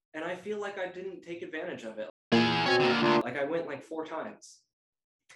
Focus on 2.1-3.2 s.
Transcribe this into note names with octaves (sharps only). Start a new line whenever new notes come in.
A#2 E3 G#4
B2 C4 C#5 G#5
D3 A#3
D2 D3 A#3 D4 F4